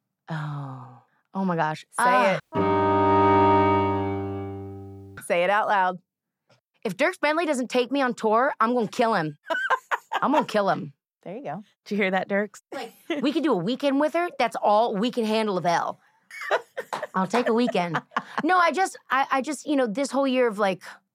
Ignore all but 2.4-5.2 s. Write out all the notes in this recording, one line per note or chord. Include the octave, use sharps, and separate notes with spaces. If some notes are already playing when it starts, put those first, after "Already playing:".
G2 D#4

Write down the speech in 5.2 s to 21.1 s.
it. Say it out loud. If Dierks Bentley doesn't take me on tour, I'm gonna kill him. I'm gonna kill him. There you go. Did you hear that, Dierks? Like we could do a weekend with her. That's all we can handle of Elle. I'll take a weekend. No, I just, I, I just, you know, this whole year of like,